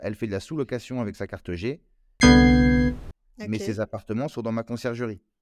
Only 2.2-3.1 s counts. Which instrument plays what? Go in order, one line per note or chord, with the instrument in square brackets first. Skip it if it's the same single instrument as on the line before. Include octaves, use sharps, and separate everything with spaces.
[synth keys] C2 D3 B3 G6 G#6 C7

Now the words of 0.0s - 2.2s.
Elle fait de la sous-location avec sa carte G,